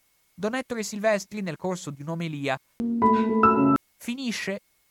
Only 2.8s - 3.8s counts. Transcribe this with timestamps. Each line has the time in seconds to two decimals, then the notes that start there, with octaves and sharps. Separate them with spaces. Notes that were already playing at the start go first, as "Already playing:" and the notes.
Already playing: A#3
3.02 A3 B5
3.29 A3
3.43 E6
3.57 C#3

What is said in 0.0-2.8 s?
Don Ettore Silvestri, nel corso di un'omelia,